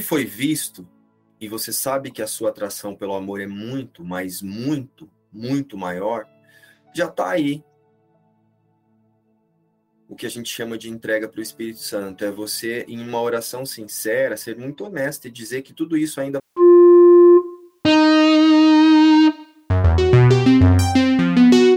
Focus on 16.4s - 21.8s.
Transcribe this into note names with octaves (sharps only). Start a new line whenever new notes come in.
F4
D#4
F#2
E2
F#4
B2
G4
C4
F#2
G5
C4
F3
B3
F#4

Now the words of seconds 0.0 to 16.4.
foi visto, e você sabe que a sua atração pelo amor é muito, mas muito, muito maior, já está aí. O que a gente chama de entrega para o Espírito Santo é você, em uma oração sincera, ser muito honesto e dizer que tudo isso ainda